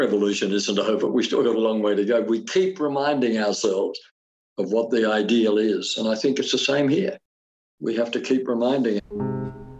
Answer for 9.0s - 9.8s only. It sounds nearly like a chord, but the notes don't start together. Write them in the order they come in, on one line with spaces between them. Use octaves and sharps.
G#3 G#2 C3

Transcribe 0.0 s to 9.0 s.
revolution isn't over. We've still got a long way to go. We keep reminding ourselves of what the ideal is. And I think it's the same here. We have to keep reminding